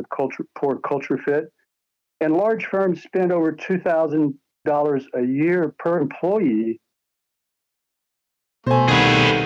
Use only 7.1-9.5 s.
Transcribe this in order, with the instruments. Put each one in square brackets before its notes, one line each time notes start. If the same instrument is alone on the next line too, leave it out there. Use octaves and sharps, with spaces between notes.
[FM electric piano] B2 [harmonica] A3 [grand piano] C5 G#5
[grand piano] C2 D#3 [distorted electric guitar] G#4 B4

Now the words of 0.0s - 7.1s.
of culture, poor culture fit. And large firms spend over $2,000 a year per employee